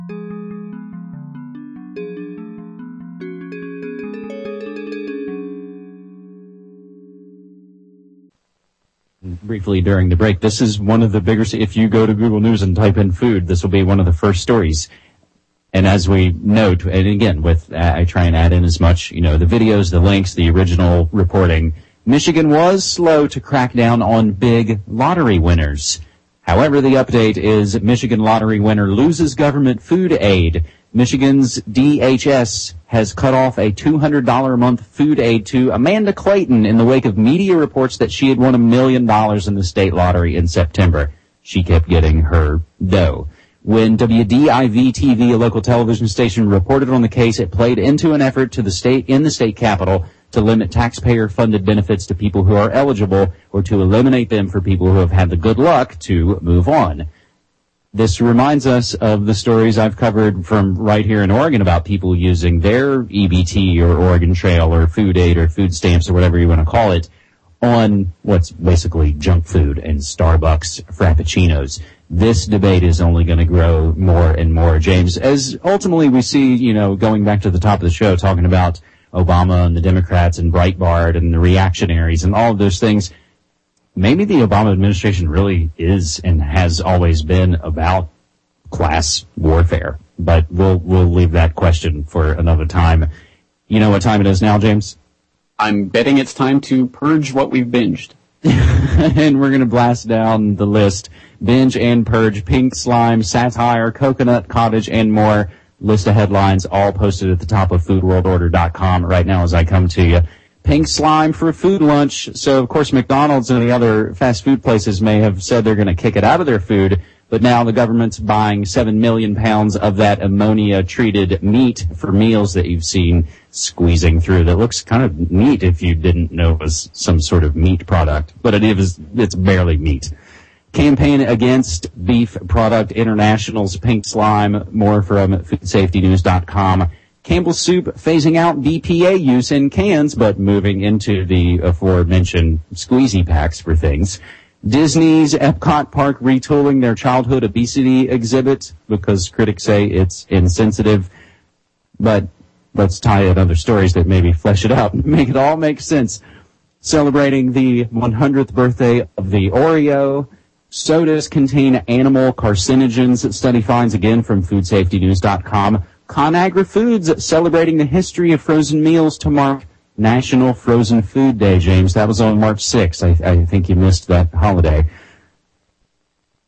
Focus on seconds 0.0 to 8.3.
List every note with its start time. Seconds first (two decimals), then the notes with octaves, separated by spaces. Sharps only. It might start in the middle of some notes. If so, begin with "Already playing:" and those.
Already playing: F3
0.09 G#3 G#4
0.30 G#3
0.51 G#3
0.73 B3
0.93 F3
1.13 D3
1.35 B3
1.55 D4
1.76 F#3
1.96 F3 G#4
2.17 D4
2.38 A3
2.58 F3
2.79 B3
3.00 F3
3.20 C#4 F#4
3.41 C#4
3.52 G#4
3.62 C#4
3.83 B3 G#4
3.99 G#4
4.03 G#3
4.14 A4
4.24 G#3
4.30 C#5
4.45 G#3 G#4
4.61 A4
4.66 D4
4.76 G#4
4.87 D4
4.92 G#4
5.07 C#4 G#4
5.28 F#3